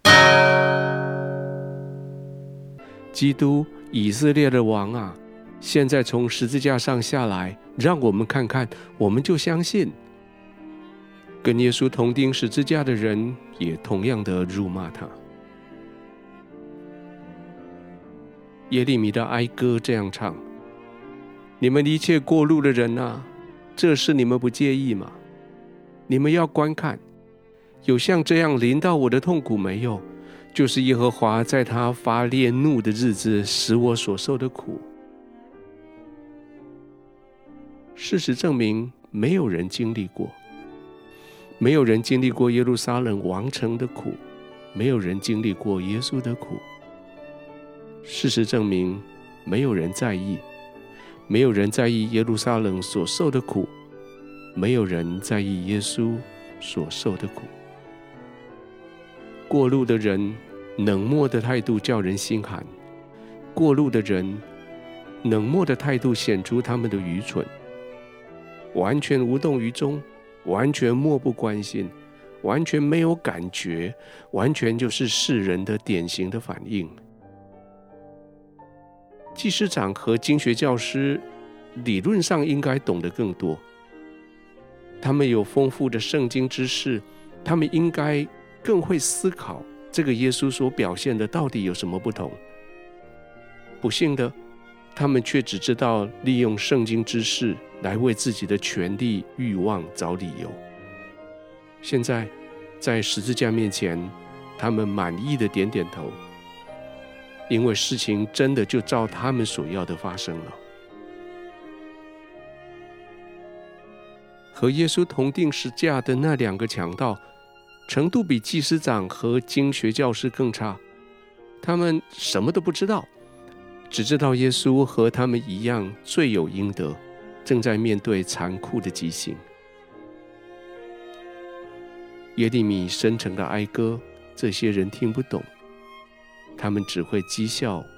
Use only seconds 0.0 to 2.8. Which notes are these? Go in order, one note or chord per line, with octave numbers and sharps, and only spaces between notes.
C#3 F#3 A#4 D#5 G#5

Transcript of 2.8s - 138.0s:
基督，以色列的王啊，现在从十字架上下来，让我们看看，我们就相信。”跟耶稣同钉十字架的人也同样的辱骂他。耶利米的哀歌这样唱：“你们一切过路的人啊，这事你们不介意吗？你们要观看。”有像这样临到我的痛苦没有？就是耶和华在他发烈怒的日子使我所受的苦。事实证明，没有人经历过，没有人经历过耶路撒冷王城的苦，没有人经历过耶稣的苦。事实证明，没有人在意，没有人在意耶路撒冷所受的苦，没有人在意耶稣所受的苦。过路的人冷漠的态度叫人心寒，过路的人冷漠的态度显出他们的愚蠢，完全无动于衷，完全漠不关心，完全没有感觉，完全就是世人的典型的反应。祭司长和经学教师理论上应该懂得更多，他们有丰富的圣经知识，他们应该。更会思考这个耶稣所表现的到底有什么不同。不幸的，他们却只知道利用圣经知识来为自己的权力欲望找理由。现在，在十字架面前，他们满意的点点头，因为事情真的就照他们所要的发生了。和耶稣同钉十字架的那两个强盗。程度比祭司长和经学教师更差，他们什么都不知道，只知道耶稣和他们一样罪有应得，正在面对残酷的极刑。耶利米深沉的哀歌，这些人听不懂，他们只会讥笑